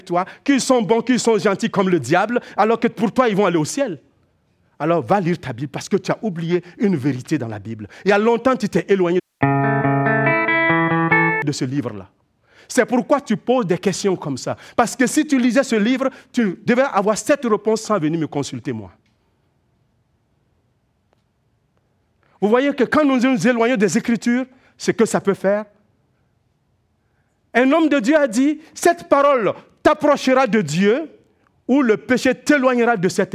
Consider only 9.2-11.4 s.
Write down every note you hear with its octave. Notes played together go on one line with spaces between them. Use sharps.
C#3
A3
C#3
A3
E4
E4
E3
E3
E3 A4